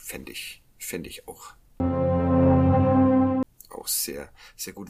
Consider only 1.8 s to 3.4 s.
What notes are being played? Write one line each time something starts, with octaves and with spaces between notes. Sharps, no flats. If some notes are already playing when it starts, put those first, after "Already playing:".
Already playing: F2 C#3 C4
F2 C#3
G2